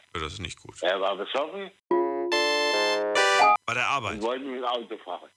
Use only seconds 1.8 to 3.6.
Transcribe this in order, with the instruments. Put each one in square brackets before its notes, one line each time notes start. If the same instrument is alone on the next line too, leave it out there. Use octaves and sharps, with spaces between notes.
[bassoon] C#3 [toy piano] F4
[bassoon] D3 [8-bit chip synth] A5 C6
[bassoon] G#2
[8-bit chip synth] G4 B4 D5
[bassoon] G#3 [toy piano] F#5 G#5 D#6